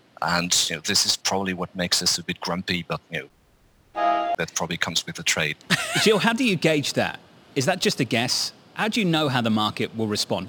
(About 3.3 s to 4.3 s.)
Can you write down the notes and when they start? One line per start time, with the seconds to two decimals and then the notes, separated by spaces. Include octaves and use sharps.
3.97 E4 D#5 F5 G#5